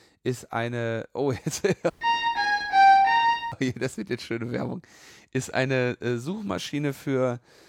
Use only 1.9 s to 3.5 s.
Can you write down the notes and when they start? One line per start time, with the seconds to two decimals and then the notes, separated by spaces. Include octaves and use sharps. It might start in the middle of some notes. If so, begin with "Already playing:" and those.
2.03 A#5
2.37 G#5
2.72 G5
3.06 A#5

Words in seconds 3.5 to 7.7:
das wird jetzt schöne Werbung, ist eine äh, Suchmaschine für